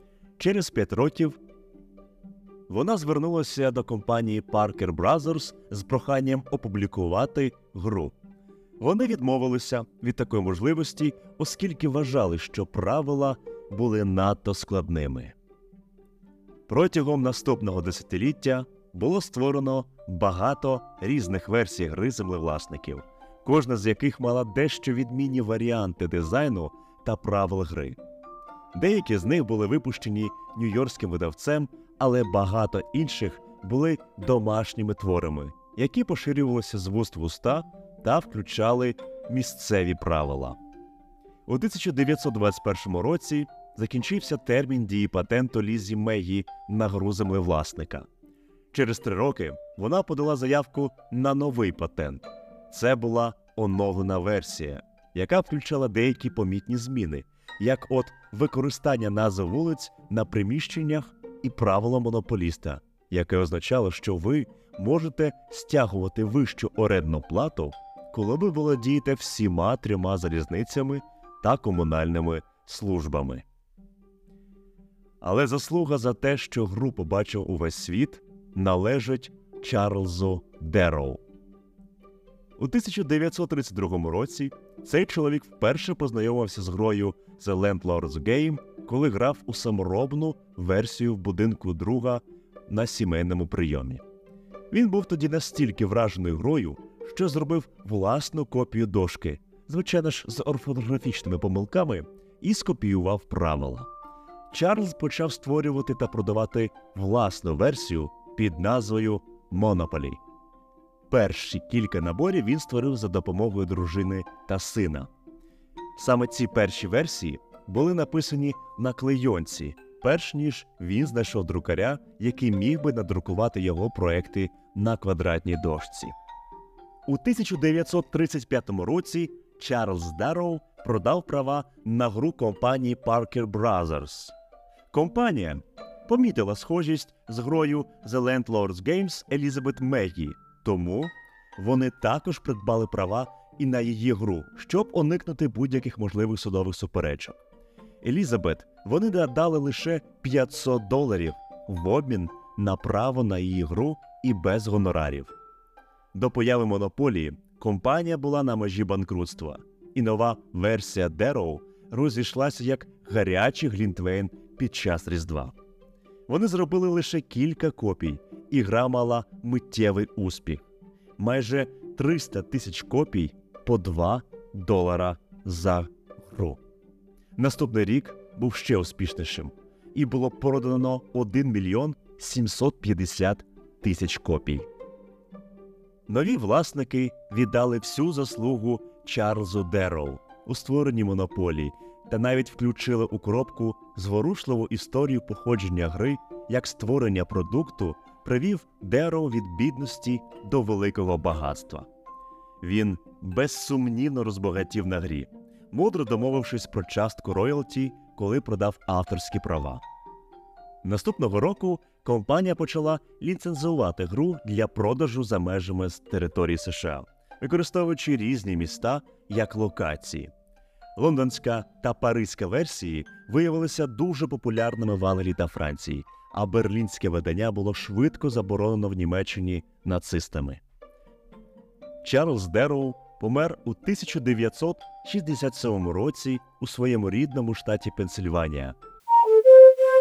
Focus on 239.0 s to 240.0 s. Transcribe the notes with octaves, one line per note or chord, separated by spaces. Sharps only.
A#5
A4
C5
C5